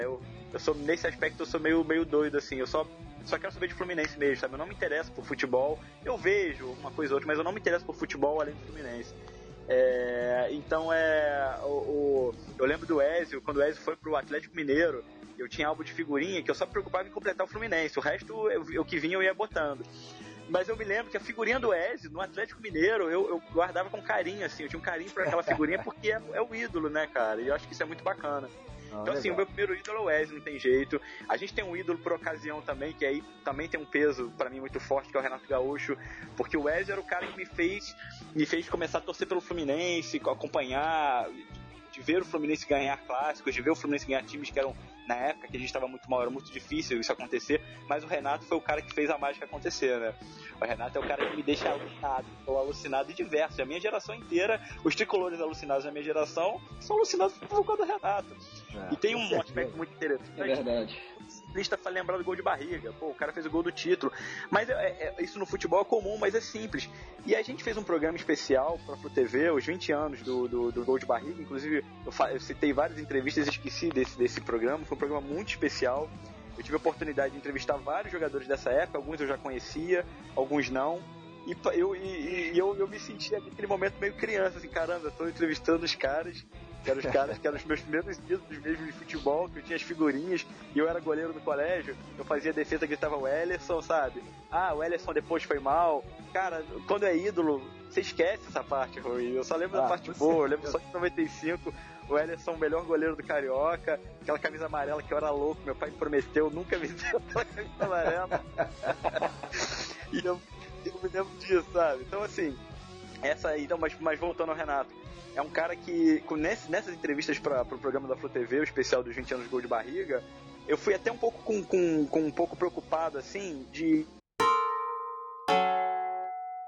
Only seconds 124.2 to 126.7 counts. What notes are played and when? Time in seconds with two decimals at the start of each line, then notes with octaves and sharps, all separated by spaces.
124.40 A4 A#4 C6 D#6
125.48 F#3 C#4 A4 F#5